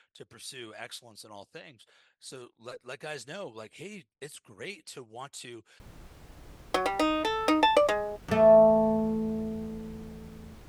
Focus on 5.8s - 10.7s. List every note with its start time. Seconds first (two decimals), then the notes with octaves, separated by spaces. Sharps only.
6.74 F#3
6.86 G3
6.99 D#4
7.25 A4
7.48 D#4
7.63 A5
7.77 D5
7.89 G#3
8.28 E2 A3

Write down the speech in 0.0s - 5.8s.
to pursue excellence in all things so let, let guys know like hey it's great to want to